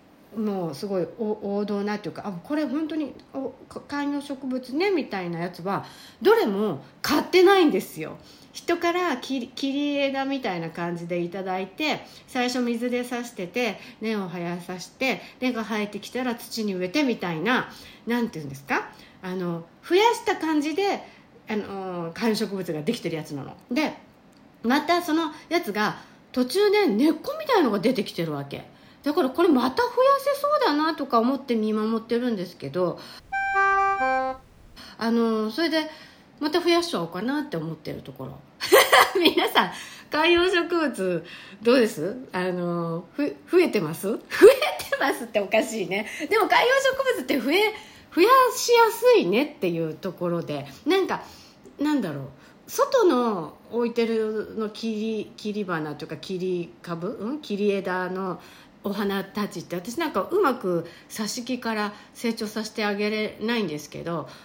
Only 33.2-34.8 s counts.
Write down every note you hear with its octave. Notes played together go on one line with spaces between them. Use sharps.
G5
G4
G5
C4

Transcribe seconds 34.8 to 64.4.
あのそれでまた増やしちゃおうかなって思ってるところ。皆さん観葉植物どうです？あのふ増えてます？増えてますっておかしいね。でも観葉植物って増え増やしやすいねっていうところでなんかなんだろう。外の置いてるの切り切り花というか切り株、うん、切り枝のお花たちって私なんかうまく挿し木から成長させてあげれないんですけど